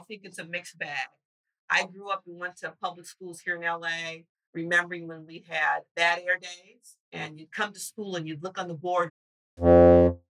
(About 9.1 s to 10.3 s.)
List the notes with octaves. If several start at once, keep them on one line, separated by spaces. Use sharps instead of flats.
F2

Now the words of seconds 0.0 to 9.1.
think it's a mixed bag. I grew up and went to public schools here in LA, remembering when we had bad air days and you'd come to school and you'd look on the board